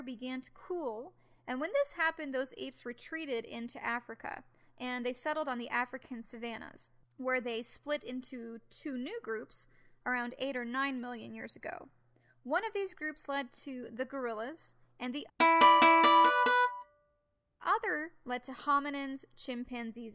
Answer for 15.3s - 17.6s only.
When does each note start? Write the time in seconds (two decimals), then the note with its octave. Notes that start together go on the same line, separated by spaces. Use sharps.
15.40 E4
15.61 D5 B5
15.82 E4
16.03 D5 B5
16.24 B4
16.46 B4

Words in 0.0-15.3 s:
began to cool. And when this happened, those apes retreated into Africa and they settled on the African savannas, where they split into two new groups around 8 or 9 million years ago. One of these groups led to the gorillas, and the